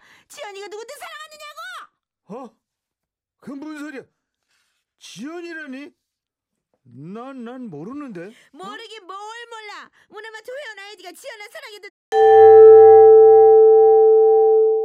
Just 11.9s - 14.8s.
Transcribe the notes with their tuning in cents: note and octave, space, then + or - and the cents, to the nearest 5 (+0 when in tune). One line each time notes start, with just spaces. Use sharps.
A4 +0 G5 +0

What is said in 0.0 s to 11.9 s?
지연이가 누군데 사랑하느냐고? 어? 그 무슨 소리야? 지연이라니? 난, 난 모르는데. 모르긴 뭘 몰라. 문화마트 회원 아이디가 지연아 사랑해도